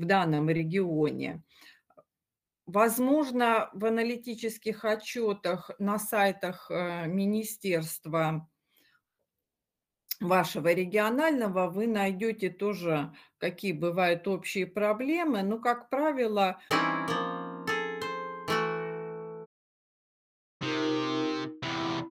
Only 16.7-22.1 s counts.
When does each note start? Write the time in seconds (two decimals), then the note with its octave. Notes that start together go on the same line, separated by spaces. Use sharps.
16.71 E3 G3 C4 C#4 D#4 E4
17.08 F3 A#3
17.67 G#4 A4
18.01 C5
18.48 E3 A3 F#4
20.62 C3 D#4 F4 A#4
21.63 E2 C3 C4 E4 B5